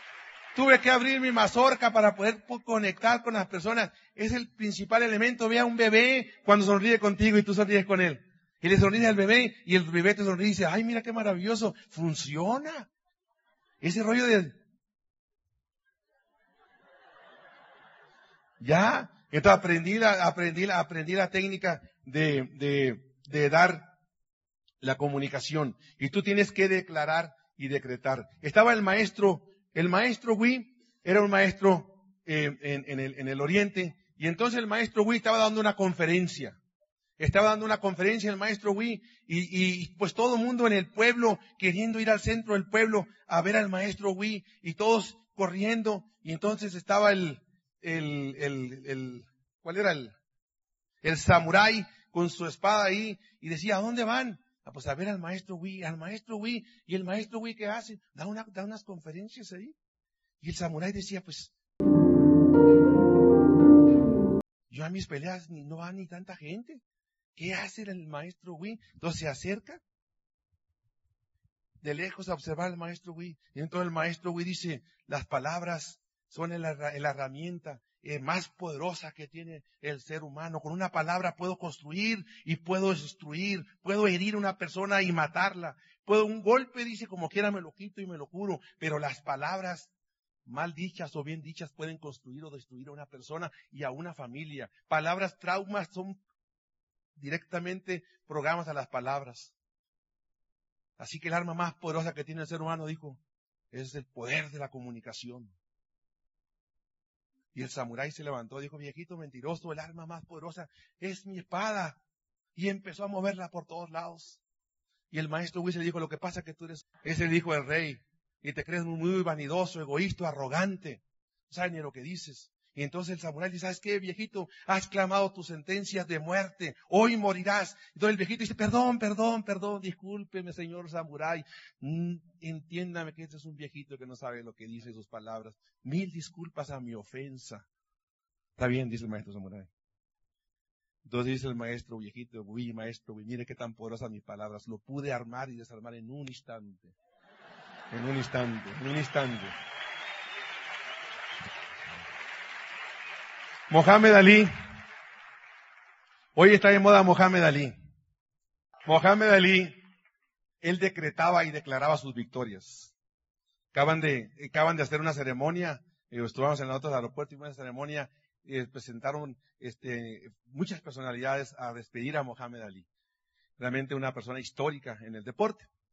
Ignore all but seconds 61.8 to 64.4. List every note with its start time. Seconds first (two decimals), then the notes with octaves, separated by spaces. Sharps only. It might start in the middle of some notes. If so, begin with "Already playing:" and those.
Already playing: F2 D3 G3 D4
61.94 F2
62.14 D3
62.35 F2
62.54 D3 A#4
62.74 F2
62.84 C5
62.95 F3
63.14 F2 A#4
63.30 G4
63.35 D3
63.54 F2
63.59 D4
63.75 C3
63.94 D2
64.14 G3